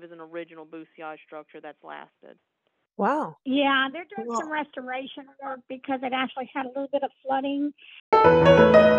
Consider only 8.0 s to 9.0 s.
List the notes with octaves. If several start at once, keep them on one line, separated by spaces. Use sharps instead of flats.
A4
E2 B4
E2 C#5
A3 B4
D#5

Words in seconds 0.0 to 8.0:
is an original bousillage structure that's lasted. Wow. Yeah, they're doing Cool. some restoration work because it actually had a little bit of flooding